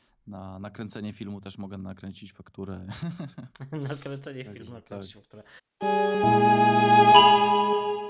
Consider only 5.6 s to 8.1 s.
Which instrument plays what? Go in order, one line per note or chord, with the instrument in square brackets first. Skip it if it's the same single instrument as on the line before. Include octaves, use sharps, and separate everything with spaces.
[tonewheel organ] G3 [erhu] G#4
[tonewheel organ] A#2 G#3 E4
[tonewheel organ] G#3 [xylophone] B5 F7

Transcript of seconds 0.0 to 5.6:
Na nakręcenie filmu też mogę nakręcić fakturę. nakręcenie filmu, tak. nakręcić fakturę.